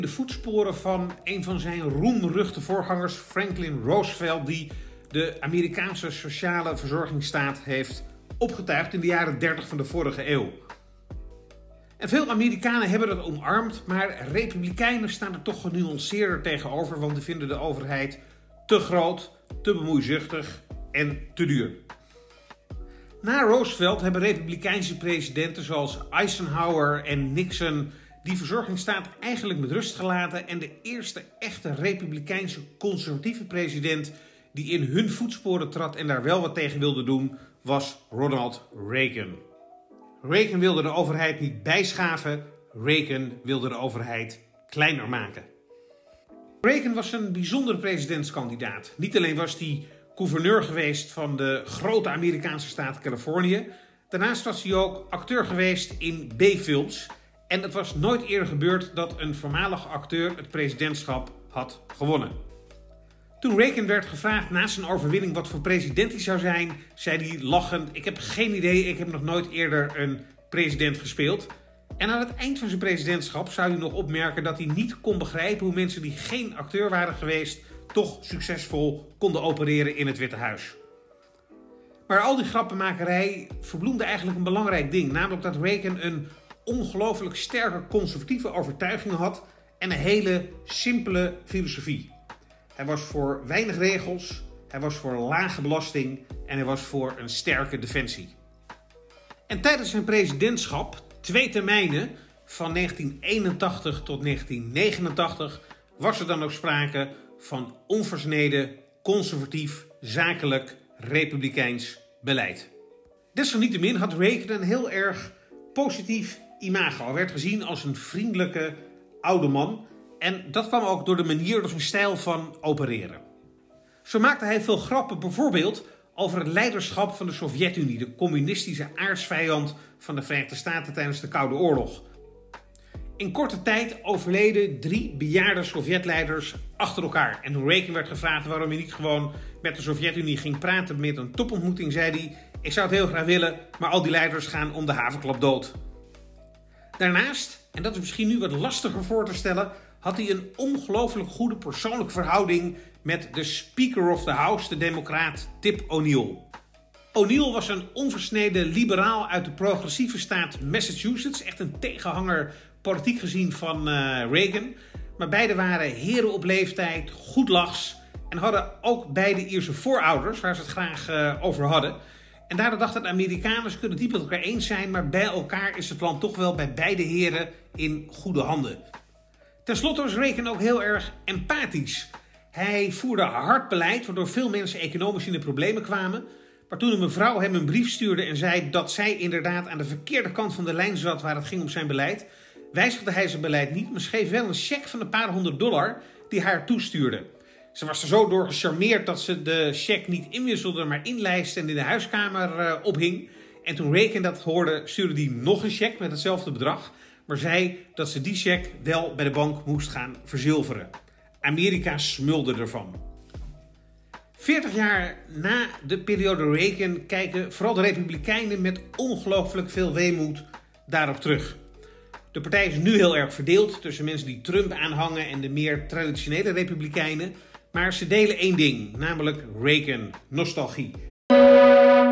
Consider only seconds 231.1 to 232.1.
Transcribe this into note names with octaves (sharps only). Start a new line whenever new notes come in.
B3 C#5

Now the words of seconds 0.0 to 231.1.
de voetsporen van een van zijn roemruchte voorgangers, Franklin Roosevelt, die de Amerikaanse sociale verzorgingsstaat heeft opgetuigd in de jaren 30 van de vorige eeuw. Veel Amerikanen hebben dat omarmd, maar Republikeinen staan er toch genuanceerder tegenover, want die vinden de overheid te groot, te bemoeizuchtig en te duur. Na Roosevelt hebben Republikeinse presidenten zoals Eisenhower en Nixon die verzorgingsstaat eigenlijk met rust gelaten en de eerste echte Republikeinse conservatieve president die in hun voetsporen trad en daar wel wat tegen wilde doen, was Ronald Reagan. Reagan wilde de overheid niet bijschaven, Reagan wilde de overheid kleiner maken. Reagan was een bijzondere presidentskandidaat. Niet alleen was hij gouverneur geweest van de grote Amerikaanse staat Californië, daarnaast was hij ook acteur geweest in B-films. En het was nooit eerder gebeurd dat een voormalige acteur het presidentschap had gewonnen. Toen Reagan werd gevraagd na zijn overwinning wat voor president hij zou zijn, zei hij lachend: Ik heb geen idee, ik heb nog nooit eerder een president gespeeld. En aan het eind van zijn presidentschap zou hij nog opmerken dat hij niet kon begrijpen hoe mensen die geen acteur waren geweest, toch succesvol konden opereren in het Witte Huis. Maar al die grappenmakerij verbloemde eigenlijk een belangrijk ding, namelijk dat Reagan een ongelooflijk sterke conservatieve overtuiging had en een hele simpele filosofie. Hij was voor weinig regels, hij was voor lage belasting en hij was voor een sterke defensie. En tijdens zijn presidentschap, twee termijnen van 1981 tot 1989, was er dan ook sprake van onversneden, conservatief, zakelijk, republikeins beleid. Desalniettemin had Reagan een heel erg positief imago. Hij werd gezien als een vriendelijke oude man en dat kwam ook door de manier, door zijn stijl van opereren. Zo maakte hij veel grappen, bijvoorbeeld over het leiderschap van de Sovjet-Unie, de communistische aardsvijand van de Verenigde Staten tijdens de Koude Oorlog. In korte tijd overleden drie bejaarde Sovjetleiders achter elkaar. En toen Reagan werd gevraagd waarom hij niet gewoon met de Sovjet-Unie ging praten met een topontmoeting, zei hij: Ik zou het heel graag willen, maar al die leiders gaan om de havenklap dood. Daarnaast, en dat is misschien nu wat lastiger voor te stellen, had hij een ongelooflijk goede persoonlijke verhouding met de Speaker of the House, de democraat Tip O'Neill. O'Neill was een onversneden liberaal uit de progressieve staat Massachusetts, echt een tegenhanger politiek gezien van uh, Reagan. Maar beide waren heren op leeftijd, goed lachs en hadden ook beide Ierse voorouders, waar ze het graag uh, over hadden. En daardoor dachten de Amerikanen, ze kunnen niet met elkaar eens zijn, maar bij elkaar is het land toch wel bij beide heren in goede handen. Ten slotte was Reagan ook heel erg empathisch. Hij voerde hard beleid, waardoor veel mensen economisch in de problemen kwamen. Maar toen een mevrouw hem een brief stuurde en zei dat zij inderdaad aan de verkeerde kant van de lijn zat waar het ging om zijn beleid, wijzigde hij zijn beleid niet, maar schreef wel een cheque van een paar honderd dollar die haar toestuurde. Ze was er zo door gecharmeerd dat ze de cheque niet inwisselde, maar inlijst en in de huiskamer uh, ophing. En toen Reagan dat hoorde, stuurde hij nog een cheque met hetzelfde bedrag maar zei dat ze die cheque wel bij de bank moest gaan verzilveren. Amerika smulde ervan. 40 jaar na de periode Reagan kijken vooral de Republikeinen met ongelooflijk veel weemoed daarop terug. De partij is nu heel erg verdeeld tussen mensen die Trump aanhangen en de meer traditionele Republikeinen. Maar ze delen één ding, namelijk Reagan, nostalgie.